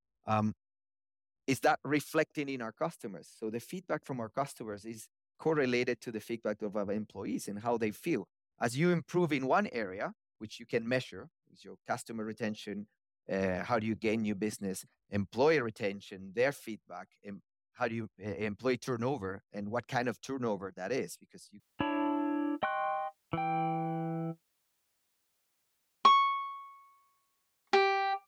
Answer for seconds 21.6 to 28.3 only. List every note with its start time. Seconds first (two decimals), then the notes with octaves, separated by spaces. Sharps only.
21.80 D4 E4 C#5 A5 B5
22.63 D#5 G5 C6 C#6 F#6
23.33 E3 G5
26.05 C#6
27.73 G4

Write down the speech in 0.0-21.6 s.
Um, is that reflecting in our customers? So the feedback from our customers is correlated to the feedback of our employees and how they feel. As you improve in one area, which you can measure, is your customer retention, uh, how do you gain new business, employee retention, their feedback, and how do you uh, employee turnover, and what kind of turnover that is, because you